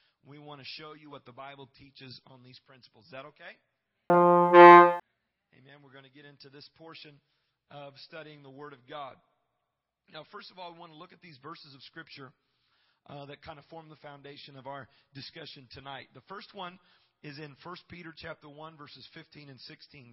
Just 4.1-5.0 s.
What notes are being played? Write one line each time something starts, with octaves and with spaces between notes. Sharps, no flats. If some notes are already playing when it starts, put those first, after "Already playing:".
Already playing: F3
F3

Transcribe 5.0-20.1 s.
Amen. We're going to get into this portion of studying the Word of God. Now, first of all, we want to look at these verses of Scripture uh, that kind of form the foundation of our discussion tonight. The first one is in 1 Peter chapter 1, verses 15 and 16.